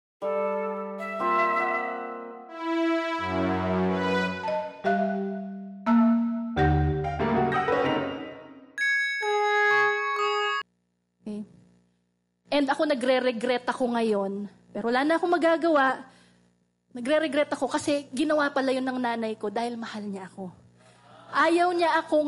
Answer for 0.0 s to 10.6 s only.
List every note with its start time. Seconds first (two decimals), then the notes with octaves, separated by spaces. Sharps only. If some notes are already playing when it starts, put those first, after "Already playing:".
0.22 G3 A4
0.99 E5
1.19 A#3 C4 F4
1.57 D#5 F#5
2.48 E4
3.17 F#2
3.88 B4
4.43 D#5 A5
4.84 G3 G4 E5 F5 F#6
5.87 A#3 E5 A5 E6 F#6
6.56 D#2 D3 G4 F#5 G6 A#6
7.04 F5 G5
7.19 D2 A2 G3 A#3
7.33 C#3 F#3 F#4
7.52 F#5 G5 D#6 E6 G6 A#6
7.68 C#4 B4
7.83 F#1 C3 D#4 B6 F7
8.78 G#6 C#7
9.23 G#4 G#6
9.71 C#6
10.16 G#4 C#6 D#6